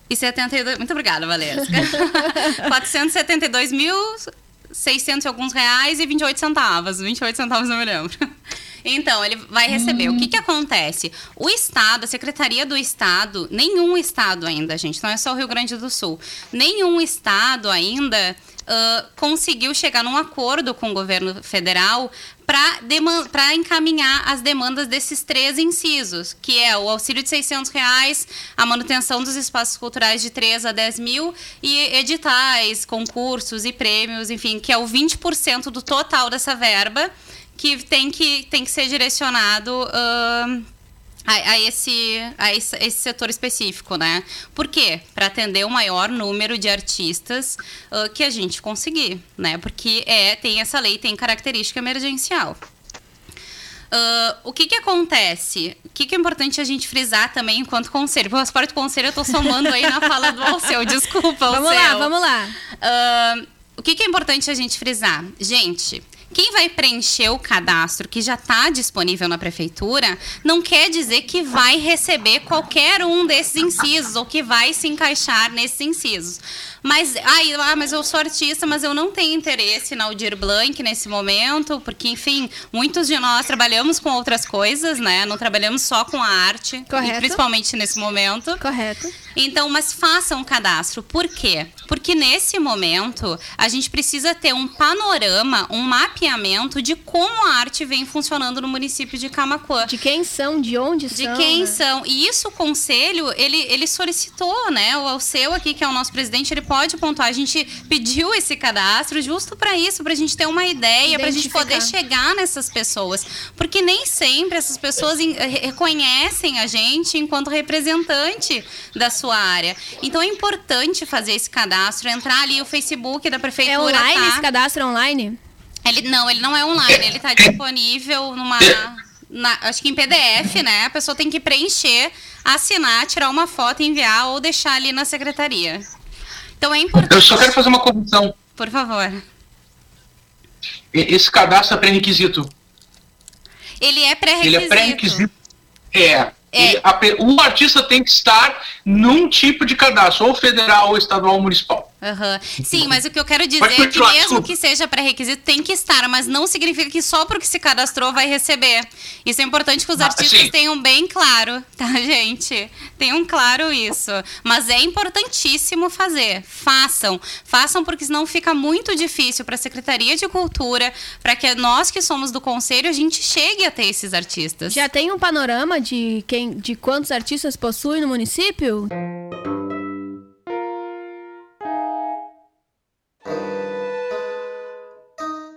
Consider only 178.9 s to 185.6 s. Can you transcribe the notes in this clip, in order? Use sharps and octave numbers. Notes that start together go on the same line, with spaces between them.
F3
D#5
G2
E5
F4 A#4
D#4 G#4 E5 F5 G#5
G2 D#3 F3 B4 A5
G#3
D#4 D#5